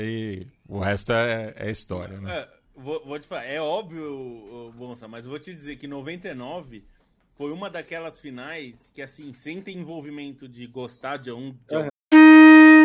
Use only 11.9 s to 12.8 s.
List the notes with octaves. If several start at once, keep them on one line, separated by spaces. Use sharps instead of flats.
D#4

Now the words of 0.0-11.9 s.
e o resto é, é história, né? É, vou, vou, te falar, é óbvio, Bonsa, mas vou te dizer que 99 foi uma daquelas finais que, assim, sem ter envolvimento de gostar de, um, de uhum.